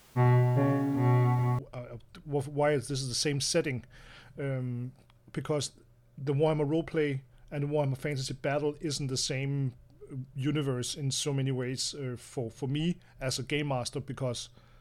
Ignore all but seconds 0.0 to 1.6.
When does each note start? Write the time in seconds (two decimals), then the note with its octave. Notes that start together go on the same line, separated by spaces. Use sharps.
0.17 B2
0.56 C#3
0.96 B2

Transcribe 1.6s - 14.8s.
uh, why this is the same setting um, because the Warhammer roleplay and the Warhammer Fantasy Battle isn't the same universe in so many ways uh, for for me as a game master because